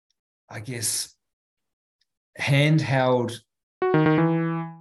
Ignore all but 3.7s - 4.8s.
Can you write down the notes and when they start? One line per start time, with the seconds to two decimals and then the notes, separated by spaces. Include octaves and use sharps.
3.82 F#4
3.94 D#3
4.06 D#3
4.18 E3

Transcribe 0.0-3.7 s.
I guess, handheld